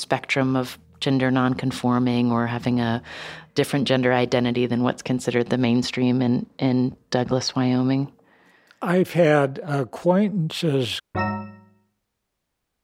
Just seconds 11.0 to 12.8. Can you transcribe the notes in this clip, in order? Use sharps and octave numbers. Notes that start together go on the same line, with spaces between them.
G#2 F#3 F#4 E5 A#5 E7